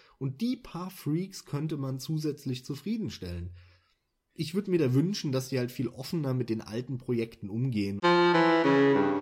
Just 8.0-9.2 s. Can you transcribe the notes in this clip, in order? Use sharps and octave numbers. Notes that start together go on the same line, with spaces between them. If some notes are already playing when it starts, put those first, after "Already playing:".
F3
E3
C#3
G2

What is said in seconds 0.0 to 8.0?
Und die paar Freaks könnte man zusätzlich zufriedenstellen. Ich würde mir da wünschen, dass sie halt viel offener mit den alten Projekten umgehen